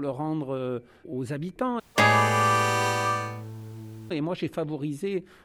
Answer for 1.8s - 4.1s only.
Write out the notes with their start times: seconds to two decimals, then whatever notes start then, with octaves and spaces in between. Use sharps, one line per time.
1.98 A2 G#3 B3 G4 G#4 D5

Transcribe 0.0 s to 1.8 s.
le rendre aux habitants.